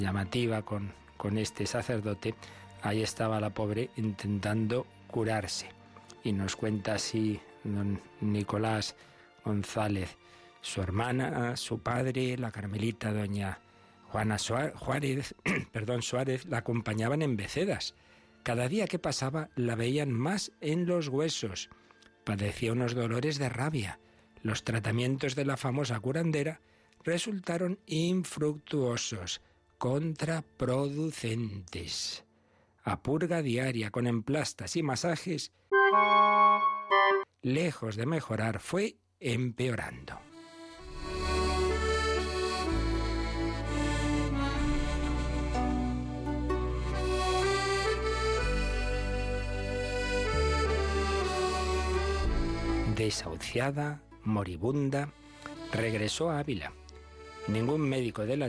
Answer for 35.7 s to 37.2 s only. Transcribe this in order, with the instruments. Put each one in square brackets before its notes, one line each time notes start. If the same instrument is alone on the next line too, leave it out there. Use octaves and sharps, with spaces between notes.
[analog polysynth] G4 C6 G6
[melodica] G#3 [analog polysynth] C#6
[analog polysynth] G4 [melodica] D5 B5 C6